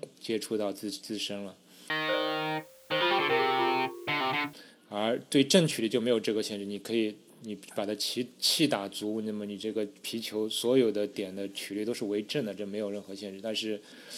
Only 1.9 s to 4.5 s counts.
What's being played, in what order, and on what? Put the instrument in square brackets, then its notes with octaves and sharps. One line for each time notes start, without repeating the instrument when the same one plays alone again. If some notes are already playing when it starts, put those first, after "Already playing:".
Already playing: [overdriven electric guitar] D#3
[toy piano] C5
D5
[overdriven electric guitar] D#3 [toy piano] C5
[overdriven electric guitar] F3 [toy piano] F4
[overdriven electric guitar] G3 [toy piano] G4
[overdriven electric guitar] D3 [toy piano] G#4
[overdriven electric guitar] C3 [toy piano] A#4
[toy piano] G#4
G4
F4
G4
[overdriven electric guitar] D3 [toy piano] D#5
[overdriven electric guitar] C3
D3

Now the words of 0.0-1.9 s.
接触到自自身了。